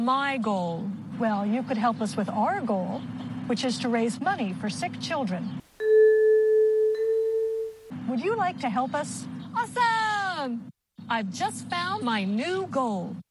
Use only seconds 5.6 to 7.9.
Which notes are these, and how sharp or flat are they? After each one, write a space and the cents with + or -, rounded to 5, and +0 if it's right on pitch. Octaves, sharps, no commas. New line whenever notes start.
A4 -25
A4 +20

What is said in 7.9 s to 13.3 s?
Would you like to help us? Awesome! I've just found my new goal,